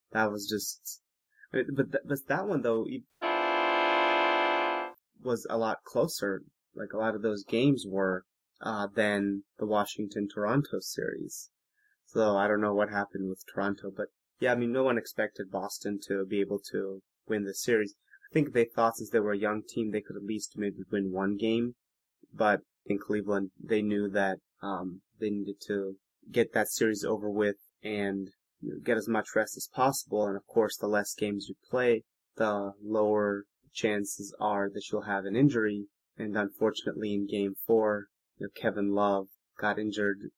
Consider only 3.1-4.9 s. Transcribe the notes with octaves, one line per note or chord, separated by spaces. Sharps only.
B3 D4 E4 F4 G#4 C5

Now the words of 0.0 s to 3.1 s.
that was just but th- but that one though